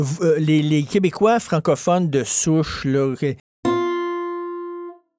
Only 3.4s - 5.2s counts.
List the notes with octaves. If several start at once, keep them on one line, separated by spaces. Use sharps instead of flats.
F4